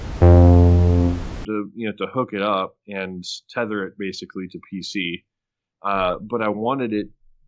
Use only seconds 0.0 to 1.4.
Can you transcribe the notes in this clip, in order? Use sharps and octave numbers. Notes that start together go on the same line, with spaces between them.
F2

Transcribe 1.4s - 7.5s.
to you know to hook it up and tether it basically to PC. Uh, but I wanted it